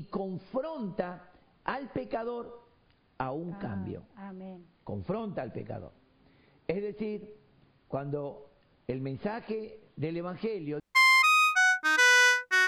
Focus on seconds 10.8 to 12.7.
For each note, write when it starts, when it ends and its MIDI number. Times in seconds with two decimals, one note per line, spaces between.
10.95 11.21 84
11.23 11.50 87
11.56 11.73 78
11.84 11.95 63
11.98 12.37 71
12.52 12.66 66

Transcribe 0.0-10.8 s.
confronta al pecador a un ah, cambio. Amén. Confronta al pecador. Es decir, cuando el mensaje del Evangelio